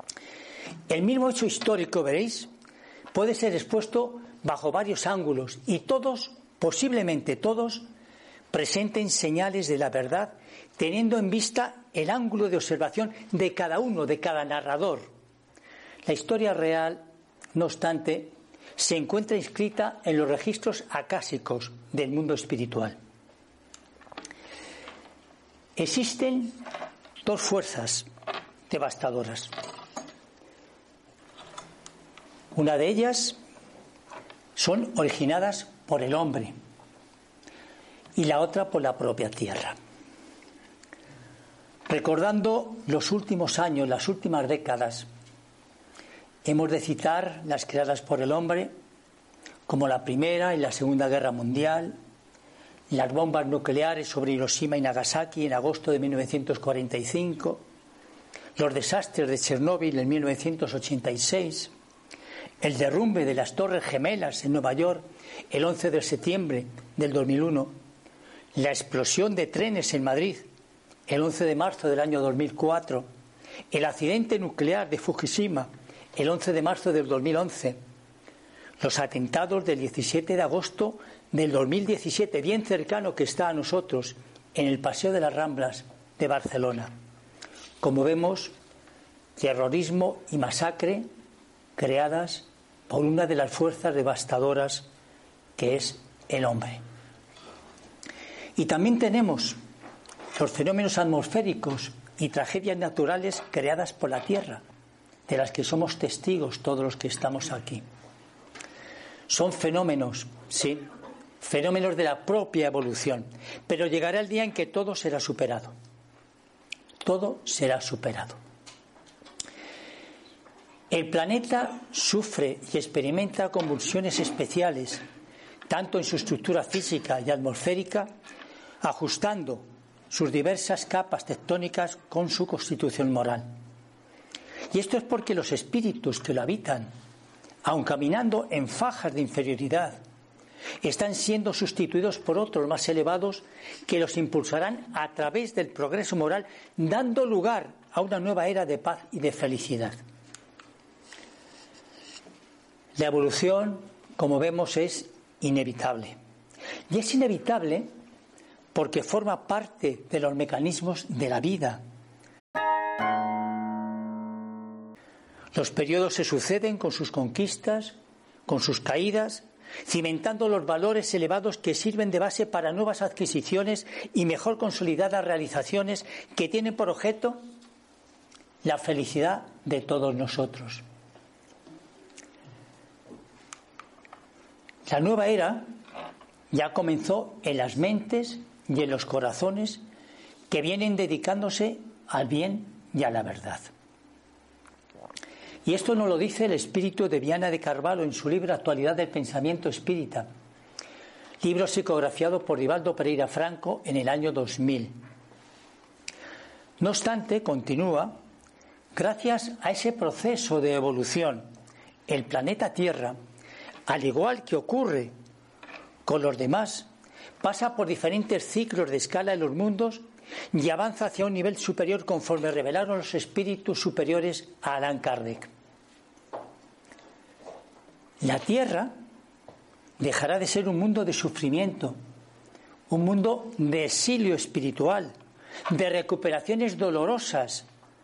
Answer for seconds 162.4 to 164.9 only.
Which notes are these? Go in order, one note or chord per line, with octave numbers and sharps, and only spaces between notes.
D#4 G#4 A#5
A2 F#5 C6